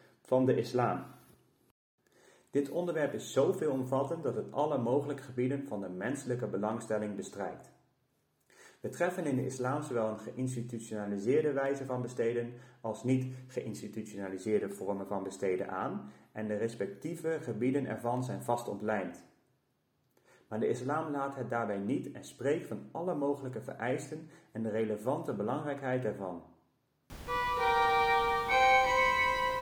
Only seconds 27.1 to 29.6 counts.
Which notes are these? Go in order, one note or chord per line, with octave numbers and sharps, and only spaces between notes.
B4 D6
A#4 G5
C5 G5 C#7
C5 B5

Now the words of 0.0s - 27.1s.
van de islam. Dit onderwerp is zo veelomvattend dat het alle mogelijke gebieden van de menselijke belangstelling bestrijkt. We treffen in de islam zowel een geïnstitutionaliseerde wijze van besteden als niet geïnstitutionaliseerde vormen van besteden aan en de respectieve gebieden ervan zijn vast ontlijnd. Maar de islam laat het daarbij niet en spreekt van alle mogelijke vereisten en de relevante belangrijkheid ervan.